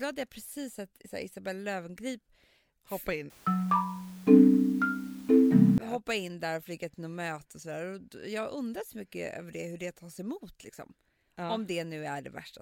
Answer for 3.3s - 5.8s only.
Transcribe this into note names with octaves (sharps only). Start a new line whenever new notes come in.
F#3 E6
A#5 B5 D6
G3 B3 C4 D4 A4
F6
C4 E4 A4
C3 E3 G3 A#3 B3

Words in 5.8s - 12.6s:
Ja. hoppa in där och flyga till något möte och sådär. Jag undrar så mycket över det, hur det tas emot liksom. Ja. Om det nu är det värsta